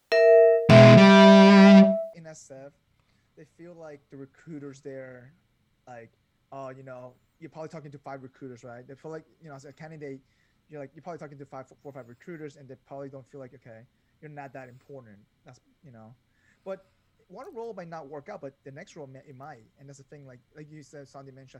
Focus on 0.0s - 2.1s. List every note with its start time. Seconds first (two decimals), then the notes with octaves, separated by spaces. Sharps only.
0.12 A#4 E5
0.70 B2 G#3 E5
0.97 G3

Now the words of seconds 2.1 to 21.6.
in SF, they feel like the recruiters there, like, oh, you know, you're probably talking to five recruiters, right? They feel like, you know, as a candidate, you're like, you're probably talking to five, four or five recruiters, and they probably don't feel like, okay, you're not that important. That's, you know, but one role might not work out, but the next role may, it might, and that's the thing. Like, like you said, Sandy mentioned,